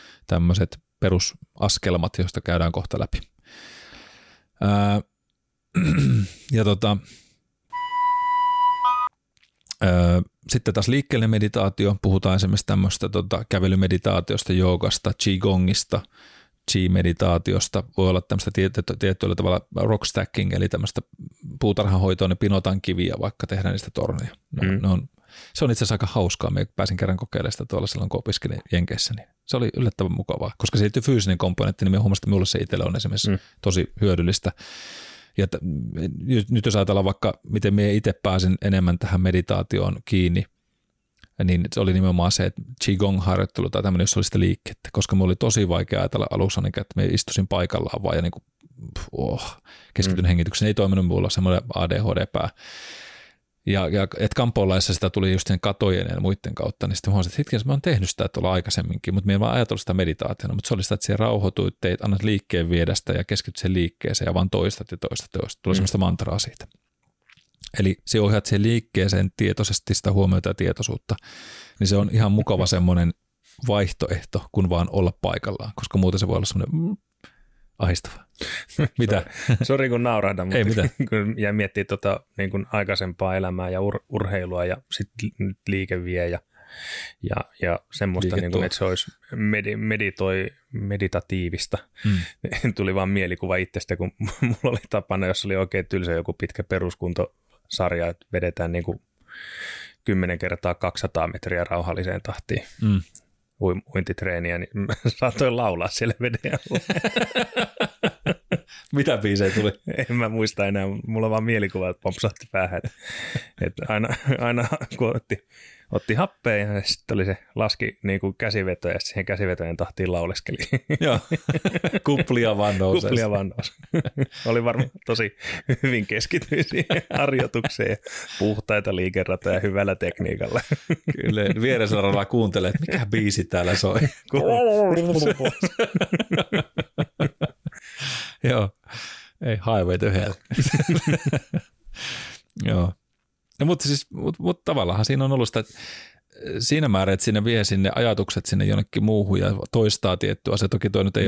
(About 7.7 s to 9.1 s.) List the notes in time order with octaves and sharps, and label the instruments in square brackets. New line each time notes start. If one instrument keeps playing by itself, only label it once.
[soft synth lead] B5
D#6